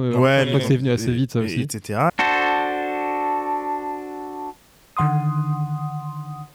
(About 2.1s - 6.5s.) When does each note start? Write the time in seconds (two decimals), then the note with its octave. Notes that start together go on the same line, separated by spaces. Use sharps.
2.19 D4 F#4 A4 C5
4.97 D3 D#3 F#5 C6 D#6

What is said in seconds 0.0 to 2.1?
euh, Ouais, je crois que c'est venu assez vite, ça et- aussi. etc.